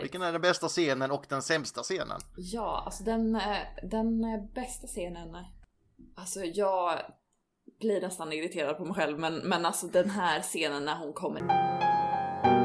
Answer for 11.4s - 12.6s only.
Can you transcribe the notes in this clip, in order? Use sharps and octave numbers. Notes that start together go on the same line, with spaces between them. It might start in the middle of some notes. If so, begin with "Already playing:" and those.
Already playing: F#2 C#3 F3
G5
G#5
G5
B2 G3 A#3 G5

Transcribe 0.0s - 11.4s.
Vilken är den bästa scenen och den sämsta scenen? Ja, alltså den, eh, den eh, bästa scenen. Alltså jag blir nästan irriterad på mig själv men, men alltså den här scenen när hon kommer